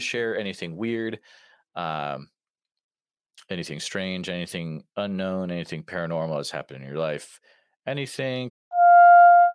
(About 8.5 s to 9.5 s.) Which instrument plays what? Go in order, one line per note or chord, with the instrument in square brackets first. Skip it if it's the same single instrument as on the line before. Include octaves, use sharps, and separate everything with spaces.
[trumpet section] F5